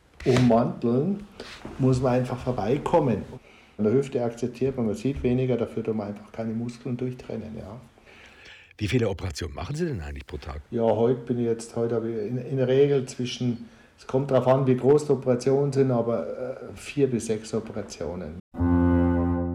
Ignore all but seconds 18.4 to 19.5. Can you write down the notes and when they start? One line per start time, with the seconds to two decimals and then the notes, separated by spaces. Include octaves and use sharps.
18.58 F2